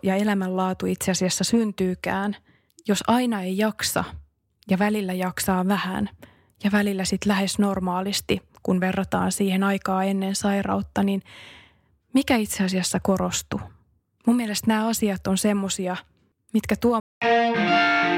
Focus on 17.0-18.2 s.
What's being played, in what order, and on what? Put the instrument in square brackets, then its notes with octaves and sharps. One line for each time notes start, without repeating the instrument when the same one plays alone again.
[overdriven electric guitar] A#3 [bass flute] F5
[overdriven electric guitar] F3 [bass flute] G#3
[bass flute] D4 [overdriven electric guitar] A4 F5
[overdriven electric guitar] F3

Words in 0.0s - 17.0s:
ja elämänlaatu itse asiassa syntyykään, jos aina ei jaksa ja välillä jaksaa vähän ja välillä sitten lähes normaalisti, kun verrataan siihen aikaa ennen sairautta, niin mikä itse asiassa korostuu? Mun mielestä nämä asiat on semmosia, mitkä tuo